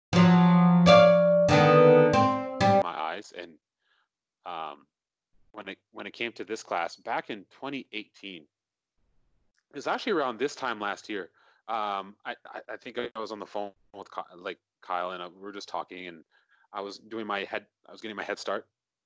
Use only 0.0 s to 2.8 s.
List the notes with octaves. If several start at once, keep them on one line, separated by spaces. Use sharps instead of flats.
F3 F#3
C#5 D5 F5
D3 D#3 B3
C4
G3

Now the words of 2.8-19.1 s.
my eyes. And um, when it when it came to this class back in 2018, it was actually around this time last year. Um, I, I I think I was on the phone with Ky- like Kyle, and I, we were just talking, and I was doing my head. I was getting my head start,